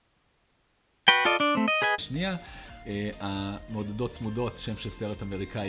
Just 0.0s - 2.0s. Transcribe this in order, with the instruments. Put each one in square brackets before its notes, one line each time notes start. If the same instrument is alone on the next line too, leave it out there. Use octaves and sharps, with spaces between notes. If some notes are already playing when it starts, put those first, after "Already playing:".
[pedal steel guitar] F#4 B4 G5
F4 A4 D5 D#5
D4 D5
A3 C4
D#5
G#4 B4 D#5 G#5